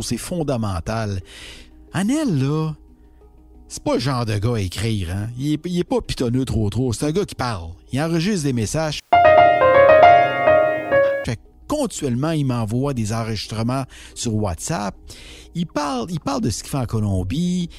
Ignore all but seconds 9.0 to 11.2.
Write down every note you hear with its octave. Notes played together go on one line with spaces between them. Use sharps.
F5
D#5
F5
C5
C#5
D#5
F5
D#5
C#5